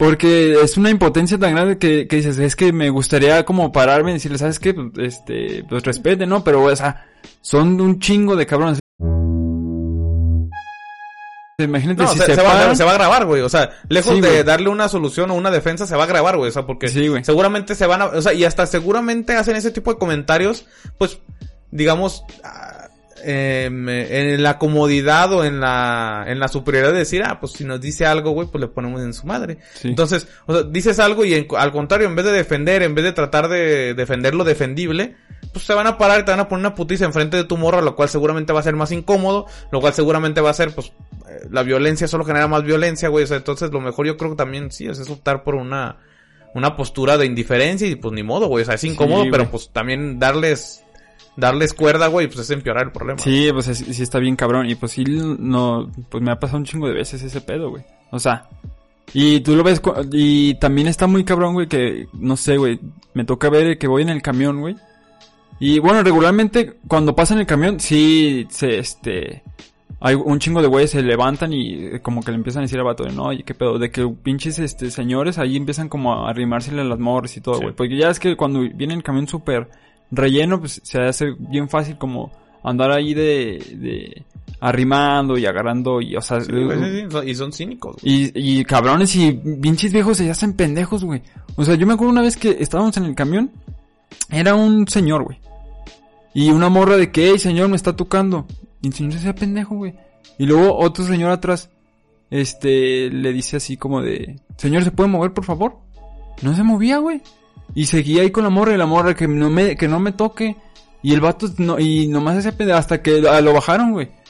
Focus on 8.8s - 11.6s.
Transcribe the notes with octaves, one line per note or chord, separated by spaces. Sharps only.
E2
G#5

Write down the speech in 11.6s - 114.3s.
Imagínate No, si se, se, se va, paran. se va a grabar, güey. O sea, lejos Sí, de darle una solución o una defensa, se va a grabar, güey. O sea, porque Sí, seguramente se van a... O sea, y hasta seguramente hacen ese tipo de comentarios, pues, digamos, em, en la comodidad o en la, en la superioridad de decir, ah, pues si nos dice algo, güey, pues le ponemos en su madre. Sí. Entonces, o sea, dices algo y en- al contrario, en vez de defender, en vez de tratar de defender lo defendible, pues se van a parar y te van a poner una putiza enfrente de tu morra, lo cual seguramente va a ser más incómodo, lo cual seguramente va a ser, pues, eh, la violencia solo genera más violencia, güey, o sea, entonces lo mejor yo creo que también sí, o sea, es optar por una, una postura de indiferencia y pues ni modo, güey, o sea, es incómodo, Sí, pero pues también darles, darles cuerda, güey, pues es empeorar el problema. Sí, pues es- sí está bien cabrón. Y pues sí, no, pues me ha pasado un chingo de veces ese pedo, güey. O sea, y tú lo ves, y también está muy cabrón, güey, que, no sé, güey, me toca ver que voy en el camión, güey. Y bueno, regularmente cuando pasa en el camión, sí, se, este, hay un chingo de güeyes se levantan y eh, como que le empiezan a decir al vato de no, oye, qué pedo, de que pinches, este, señores ahí empiezan como a arrimársele a las morras y todo, Sí. güey. Porque ya es que cuando viene el camión súper relleno, pues se hace bien fácil como andar ahí de, de arrimando y agarrando y, o sea, Sí, güey, sí, sí, y son cínicos, güey. y, y cabrones y pinches viejos se hacen pendejos, güey. O sea, yo me acuerdo una vez que estábamos en el camión, era un señor, güey. Y una morra de que, hey, señor, me está tocando. Y el señor se hacía pendejo, güey. Y luego otro señor atrás, este, le dice así como de, señor, ¿se puede mover, por favor? No se movía, güey. Y seguía ahí con la morra y la morra que no me, que no me toque. Y el vato, no, y nomás ese pendejo, hasta que lo bajaron, güey.